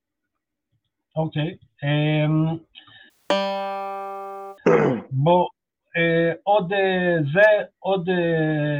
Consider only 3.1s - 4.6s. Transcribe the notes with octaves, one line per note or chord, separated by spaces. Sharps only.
G3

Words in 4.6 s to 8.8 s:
בוא, אה, עוד אה, זה, עוד